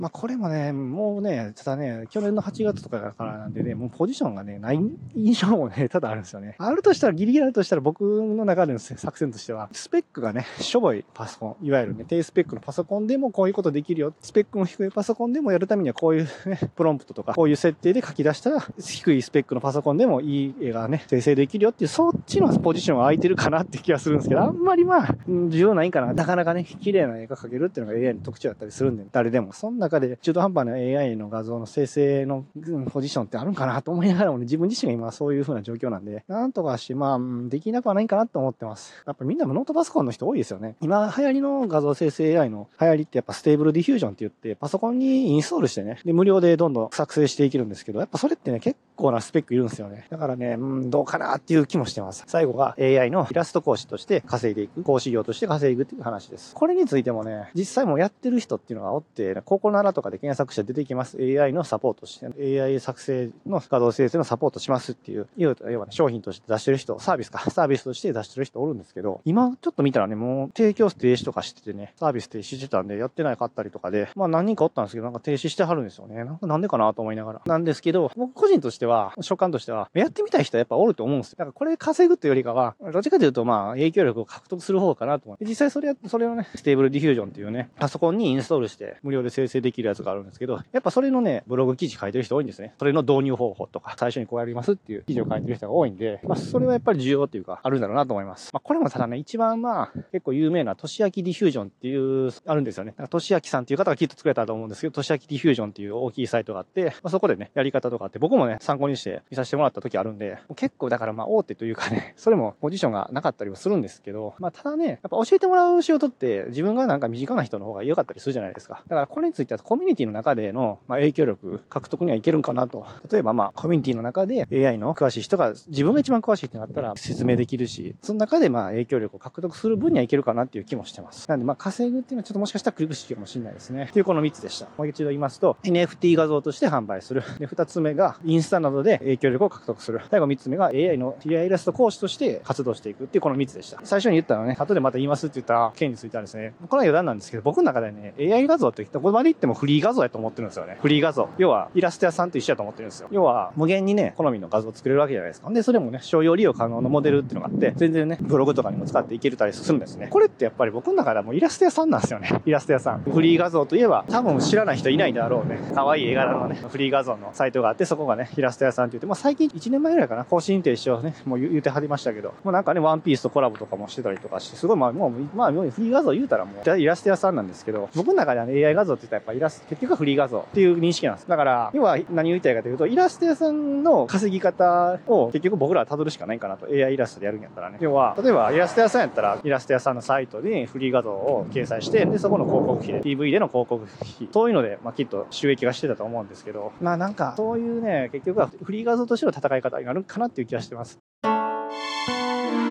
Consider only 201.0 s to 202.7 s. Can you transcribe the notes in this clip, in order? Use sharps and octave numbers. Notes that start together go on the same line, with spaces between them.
A3 C#4 D4
A5 C6 C#6
B3
A#3 D4 E4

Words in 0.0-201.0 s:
まあこれもね、もうね、ただね、去年の8月とかからなんでね、もうポジションがね、ない 印象もね、ただあるんですよね。あるとしたら、ギリギリあるとしたら僕の中での作戦としては、スペックがね、しょぼいパソコン、いわゆるね、低スペックのパソコンでもこういうことできるよ。スペックの低いパソコンでもやるためにはこういうね、プロンプトとか、こういう設定で書き出したら、低いスペックのパソコンでもいい絵がね、生成できるよっていう、そっちのポジションは空いてるかなって気がするんですけど、あんまりまあ、重要ないかな。なかなかね、綺麗な絵が描けるっていうのが AI の特徴だったりするんで、誰でも。その中で中途半端な AI の画像の生成の ポジションってあるんかなと思いながらもね、自分自身が今そういう風な状況なんで、なんとかし、まあ、できなくはないかなと思ってます。やっぱみんなもノートパソコンの人多いですよね。今流行りの画像生成 AI の流行りってやっぱ Stable Diffusion って言って、パソコンにインストールしてね、で、無料でどんどん作成していけるんですけど、やっぱそれってね、結構なスペックいるんですよね。だからね、うん、どうかなっていう気もしてます。最後が AI のイラスト講師として稼いでいく、講師業として稼いでいくっていう話です。これについてもね、実際もやってる人っていうのがおって、ココナラとかで検索して出てきます。AI のサポートして、AI 作成の画像生成のサポートしますっていう、要は、商品として出してる人、サービスか、 サービスとして出してる人おるんですけど、今ちょっと見たらね、もう提供停止とかしててね、サービス停止してたんでやってないかったりとかで、まあ何人かおったんですけど、なんか停止してはるんですよね。なんかなんでかなと思いながら。なんですけど、僕個人としてはは、所感としては、やってみたい人はやっぱおると思うんですよ。だからこれ稼ぐというよりかは、どっちかというとまあ、影響力を獲得する方かなと思う。実際それ、それをね、 Stable Diffusion っていうね、パソコンにインストールして無料で生成できるやつがあるんですけど、やっぱそれのね、ブログ記事書いてる人多いんですね。それの導入方法とか、最初にこうやりますっていう記事を書いてる人が多いんで、まあ、それはやっぱり重要っていうか、あるんだろうなと思います。まあ、これもただね、一番まあ、結構有名な、としあき Diffusion っていう、あるんですよね。としあきさんっていう方がきっと作れたと思うんですけど、としあき Diffusion っていう大きいサイトがあって、まあ、そこでね、やり方とかあって、僕もね、参考にして見させてもらった時あるんで、結構だからまあ、大手というかね、 それもポジションがなかったりはするんですけど、まあ、ただね、やっぱ教えてもらう仕事って、自分がなんか身近な人の方が良かったりするじゃないですか。だからこれについてはコミュニティの中での、まあ、影響力獲得にはいけるんかなと。例えばまあ、コミュニティの中で AI の詳しい人が自分が一番詳しいってなったら説明できるし、その中でまあ、影響力を獲得する分にはいけるかなっていう気もしてます。なんでまあ、稼ぐっていうのはちょっともしかしたら苦しいかもしれないですね。っていうこの3つでした。もう一度言いますと、NFT 画像として販売する。で、2つ目がインスタのなどで影響力を獲得する。最後3つ目が AI の AI イラスト講師として活動していくっていうこの3つでした。最初に言ったのね、後でまた言いますって言った件についてはですね、これは余談なんですけど、僕の中でね、AI 画像ってどこまで言ってもフリー画像やと思ってるんですよね。フリー画像。要は、イラスト屋さんと一緒やと思ってるんですよ。要は、無限にね、好みの画像を作れるわけじゃないですか。で、それもね、商用利用可能なモデルっていうのがあって、全然ね、ブログとかにも使っていけるたりするんですね。これってやっぱり僕の中ではもうイラスト屋さんなんですよね。イラスト屋さん。フリー画像といえば、多分知らない人いないだろうね。可愛い絵柄のね、フリー画像のサイトがあって、そこがね、イララスト屋さんって言って、まあ最近1年前ぐらいかな、更新停止をね、もう言うてはりましたけど、もうなんかね、ワンピースとコラボとかもしてたりとかして、すごいまあもう、まあフリー画像言うたらもう、イラスト屋さんなんですけど、僕の中ではね、AI 画像って言ったらやっぱイラスト、結局はフリー画像っていう認識なんです。だから、要は何を言いたいかというと、イラスト屋さんの稼ぎ方を結局僕らは辿るしかないかなと。AI イラストでやるんやったらね。要は、例えばイラスト屋さんやったら、イラスト屋さんのサイトにフリー画像を掲載して、で、そこの広告費で、PV での広告費、そういうので、まあきっと収益がしてたと思うんですけど、まあなんか、そういうね、結局はフリー画像としての戦い方になるかなっていう気がしてます。